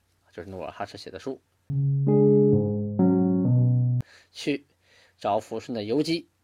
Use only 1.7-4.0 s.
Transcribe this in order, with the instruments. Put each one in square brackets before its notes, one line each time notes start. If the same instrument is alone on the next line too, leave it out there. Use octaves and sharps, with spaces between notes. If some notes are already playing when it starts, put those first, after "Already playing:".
Already playing: [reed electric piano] C#3
G#3 D4 G#4
G#2
F#3 C#4
B2